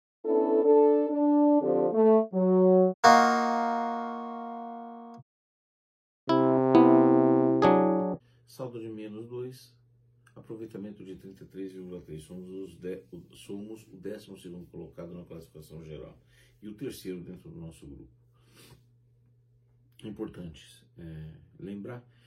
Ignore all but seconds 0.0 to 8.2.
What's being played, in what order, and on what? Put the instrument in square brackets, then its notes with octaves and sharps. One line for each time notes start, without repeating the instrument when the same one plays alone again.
[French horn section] B3 C#4 D4 E4 A4
D4 A4
D4
D3 F3 C4 D4 G4 A4
A3
F#3
[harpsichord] A#3 D#4 F4 F#4
[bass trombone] C3 [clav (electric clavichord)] E4
[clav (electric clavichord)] B3 [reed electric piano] E4
[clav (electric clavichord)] F#3 D4 G#4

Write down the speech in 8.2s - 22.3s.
saldo de menos dois, aproveitamento de 33,3. Somos, de, somos o 12 colocado na classificação geral e o terceiro dentro do nosso grupo. Importante é, lembrar